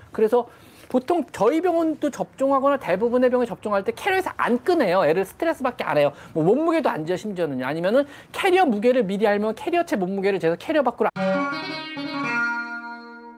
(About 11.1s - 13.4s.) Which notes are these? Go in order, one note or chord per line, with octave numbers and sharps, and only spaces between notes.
F#3
C#4
D#4
F#4
D#4
C#4
D#4
C#4
A#3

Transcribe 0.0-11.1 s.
그래서 보통 저희 병원도 접종하거나 대부분의 병원에 접종할 때 캐리어에서 안 꺼내요. 애를 스트레스 받게 안 해요. 뭐 몸무게도 안 재요, 심지어는요. 아니면은 캐리어 무게를 미리 알면 캐리어째 몸무게를 재서 캐리어 밖으로